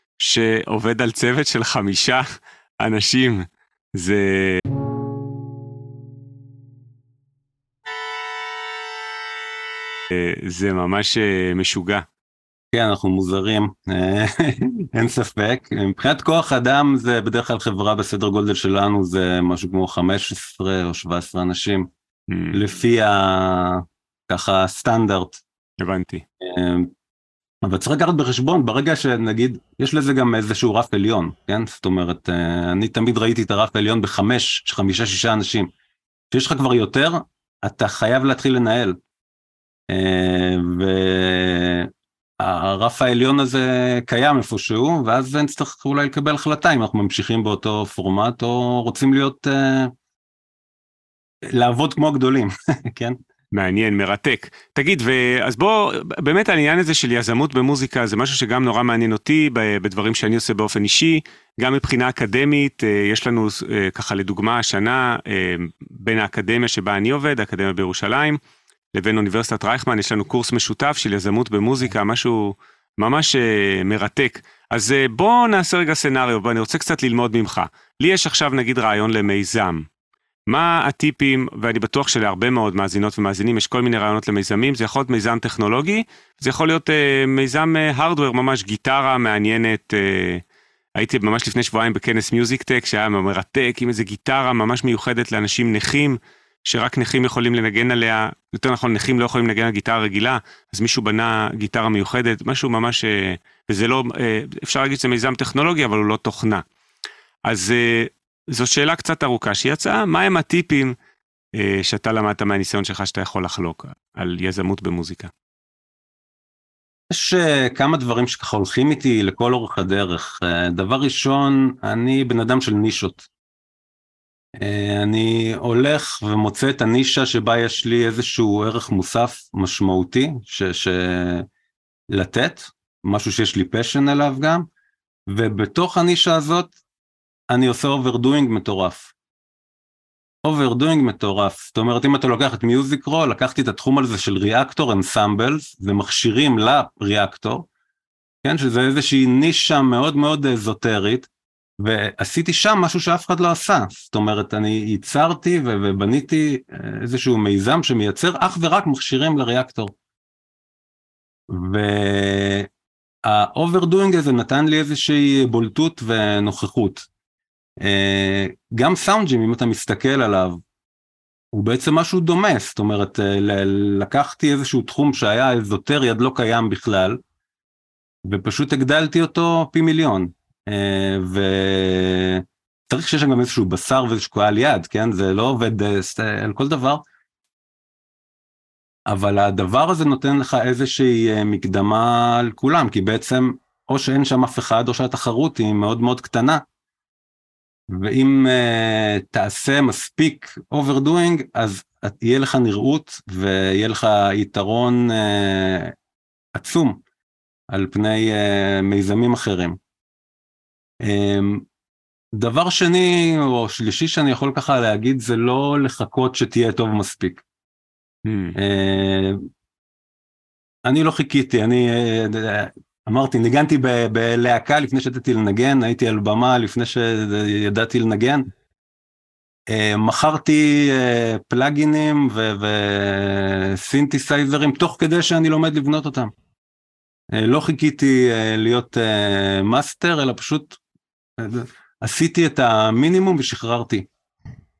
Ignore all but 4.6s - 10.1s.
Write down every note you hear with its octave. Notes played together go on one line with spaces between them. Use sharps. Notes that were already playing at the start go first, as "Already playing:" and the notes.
A#2 C#3 C#4
A4 F#5 A#5 B5 G6 A6